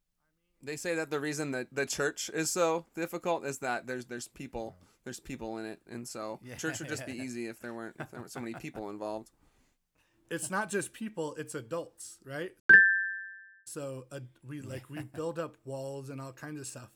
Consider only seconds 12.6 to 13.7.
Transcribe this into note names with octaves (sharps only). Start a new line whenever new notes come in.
G6 A6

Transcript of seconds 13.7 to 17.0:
So uh, we like we build up walls and all kinds of stuff.